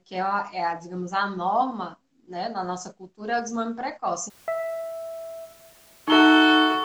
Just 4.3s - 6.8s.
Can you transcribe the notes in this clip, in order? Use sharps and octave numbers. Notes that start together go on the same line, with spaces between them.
E5
D#4 F#4 A4 E5 A#5 C#6 G7